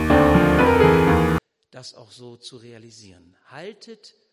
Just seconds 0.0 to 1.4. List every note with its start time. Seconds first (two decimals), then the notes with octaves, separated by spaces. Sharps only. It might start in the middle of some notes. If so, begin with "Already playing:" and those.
Already playing: D#2
0.10 D2 C4 D4
0.34 F3
0.58 F2 B4
0.66 A#4
0.74 A4
0.80 E3 G#4 A#4
1.07 D#2